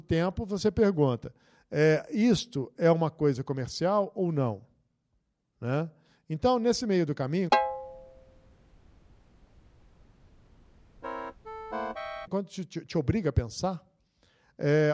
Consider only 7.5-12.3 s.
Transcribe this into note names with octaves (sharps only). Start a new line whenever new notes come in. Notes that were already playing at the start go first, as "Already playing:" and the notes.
C5 E5 G#5
C4 E4 A#4 C5 C#5
A4
A3 A#3 E4 C5 F#5
D#5 E5 G5 C#6